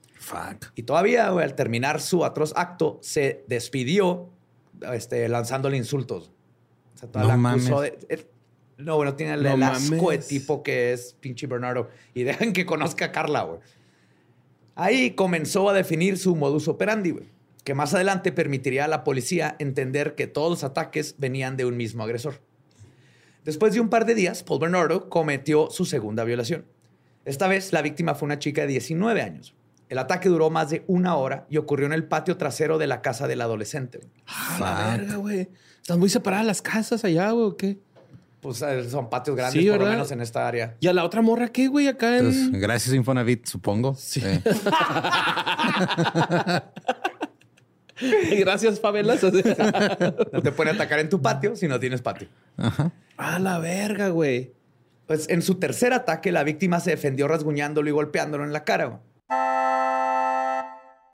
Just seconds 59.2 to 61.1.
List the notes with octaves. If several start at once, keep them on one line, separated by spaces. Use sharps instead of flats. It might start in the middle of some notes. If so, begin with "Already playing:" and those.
C4 E5 A5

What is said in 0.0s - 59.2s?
Fuck. Y todavía, al terminar su atroz acto, se despidió este, lanzándole insultos. O sea, no mames. De, no, bueno, tiene el, asco de tipo que es pinche Bernardo. Y dejan que conozca a Carla, güey. Ahí comenzó a definir su modus operandi, güey, que más adelante permitiría a la policía entender que todos los ataques venían de un mismo agresor. Después de un par de días, Paul Bernardo cometió su segunda violación. Esta vez la víctima fue una chica de 19 años. El ataque duró más de una hora y ocurrió en el patio trasero de la casa del adolescente. Ah, la verga, güey. ¿Están muy separadas las casas allá, güey, o qué? Pues eh, son patios grandes, por lo menos en esta área. ¿Y a la otra morra qué, güey? Acá en... Pues, gracias, Infonavit, supongo. Sí. gracias, favelas. no te pueden atacar en tu patio si no tienes patio. Ajá. A la verga, güey. Pues en su tercer ataque, la víctima se defendió rasguñándolo y golpeándolo en la cara.